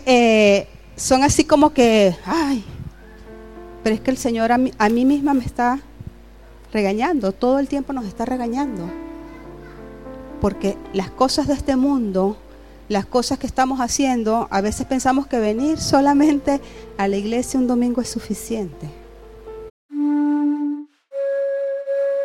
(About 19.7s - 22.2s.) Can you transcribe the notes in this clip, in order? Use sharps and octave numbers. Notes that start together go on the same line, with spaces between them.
D4
C#5
C#5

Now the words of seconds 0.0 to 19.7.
eh, son así como que, ay, pero es que el Señor a mí, a mí misma me está regañando, todo el tiempo nos está regañando. Porque las cosas de este mundo, las cosas que estamos haciendo, a veces pensamos que venir solamente a la iglesia un domingo es suficiente.